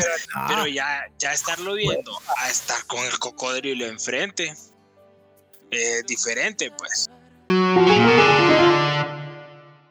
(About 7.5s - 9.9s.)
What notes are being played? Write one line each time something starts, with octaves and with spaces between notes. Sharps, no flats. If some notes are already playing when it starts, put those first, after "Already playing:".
Already playing: F#3
F3 F#4
F#3 G#4
A#2
B2 A#4
D3 G#4
G#4
F4
D#4
F4